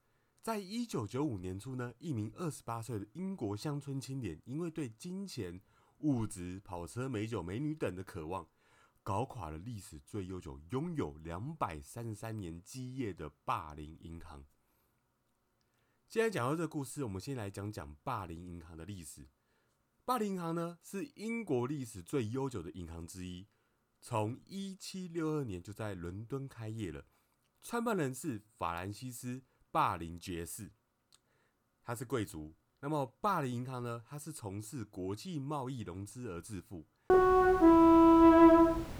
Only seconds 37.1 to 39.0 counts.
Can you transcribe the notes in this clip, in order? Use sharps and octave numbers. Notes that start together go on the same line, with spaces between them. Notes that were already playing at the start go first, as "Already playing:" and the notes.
Already playing: F#4
E4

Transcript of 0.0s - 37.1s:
在一九九五年初呢，一名二十八岁的英国乡村青年，因为对金钱、物质、跑车、美酒、美女等的渴望，搞垮了历史最悠久、拥有两百三十三年基业的霸凌银行。现在讲到这个故事，我们先来讲讲霸凌银行的历史。霸凌银行呢，是英国历史最悠久的银行之一，从一七六二年就在伦敦开业了。创办人是法兰西斯·霸凌爵士，他是贵族。那么，霸凌银行呢，它是从事国际贸易融资而致富，